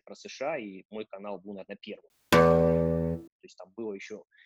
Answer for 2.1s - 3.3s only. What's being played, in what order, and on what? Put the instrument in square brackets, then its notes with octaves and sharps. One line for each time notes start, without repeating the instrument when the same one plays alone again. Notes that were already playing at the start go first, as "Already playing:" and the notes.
[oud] E2